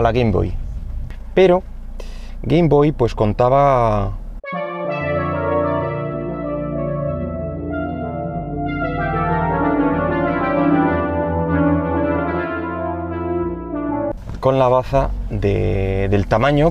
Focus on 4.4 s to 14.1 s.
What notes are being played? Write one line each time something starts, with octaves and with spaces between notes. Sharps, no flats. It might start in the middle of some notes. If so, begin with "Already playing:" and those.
C#5
F3 D5
F3
D3 E5
F2 D5
D3 C#5
F2 A#4
D3 C#5
D3 D5
A#2 E5
A#2
A#1
F3 E5
A#1 D5
A#1
A#1 C#5
A#1
E2 E5
F3
D3
E2
E2 F5
E2
D3
D3
G1
F2
G1 F5
E3 E5
G1 G4
E3 A4
E3 A#4
E3 C#4
E3 D4
G1 C#4
F2 D4
G1 F4
G1 E4
G1 G4
E3 E4
F2 D4
E2 D4
E2
E3
E2
D4
E3 C#4
E2
E2 D4
E4
C#3
D4
F2 F4
E4
F3
F4
F2 F4
F2
F3
F3
F2 E4
F2
A#1
A#1
A#1 D4
A2 C#4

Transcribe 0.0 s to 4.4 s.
la Game Boy. Pero Game Boy pues contaba